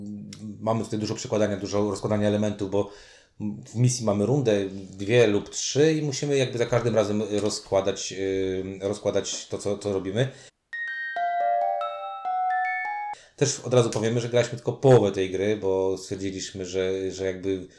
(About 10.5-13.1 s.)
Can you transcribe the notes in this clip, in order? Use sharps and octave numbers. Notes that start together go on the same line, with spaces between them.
A#6
G6
F5
D5
G5
E6
F#5
A6
C#7
G#5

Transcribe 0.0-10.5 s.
Mamy tutaj dużo przekładania, dużo rozkładania elementów, bo w misji mamy rundę, dwie lub trzy i musimy jakby za każdym razem rozkładać, y, rozkładać to, co, co robimy.